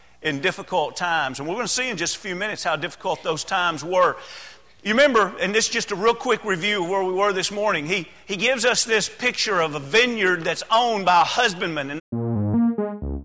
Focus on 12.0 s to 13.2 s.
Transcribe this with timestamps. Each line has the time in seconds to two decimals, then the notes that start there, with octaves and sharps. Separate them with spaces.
12.12 A#2
12.35 G#2
12.54 A#3
12.78 G#3
13.02 C#2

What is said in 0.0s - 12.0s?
in difficult times. And we're going to see in just a few minutes how difficult those times were. You remember, and this is just a real quick review of where we were this morning. He, he gives us this picture of a vineyard that's owned by a husbandman, and